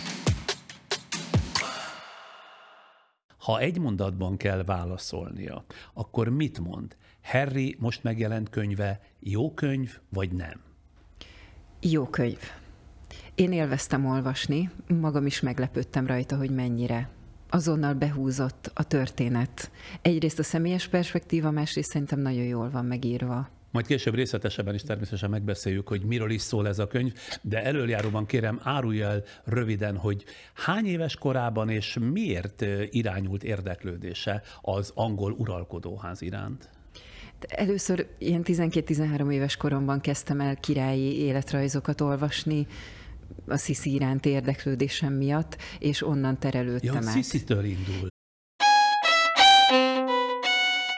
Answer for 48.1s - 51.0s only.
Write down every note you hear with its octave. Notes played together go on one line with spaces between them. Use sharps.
G#5
E5
G5
C4
B4
F#5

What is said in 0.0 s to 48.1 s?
Ha egy mondatban kell válaszolnia, akkor mit mond? Harry most megjelent könyve jó könyv, vagy nem? Jó könyv. Én élveztem olvasni, magam is meglepődtem rajta, hogy mennyire azonnal behúzott a történet. Egyrészt a személyes perspektíva, másrészt szerintem nagyon jól van megírva. Majd később részletesebben is természetesen megbeszéljük, hogy miről is szól ez a könyv, de előjáróban kérem árulj el röviden, hogy hány éves korában és miért irányult érdeklődése az angol uralkodóház iránt? Először ilyen 12-13 éves koromban kezdtem el királyi életrajzokat olvasni, a Sziszi iránt érdeklődésem miatt, és onnan terelődtem ja, át. Sziszi-től indul.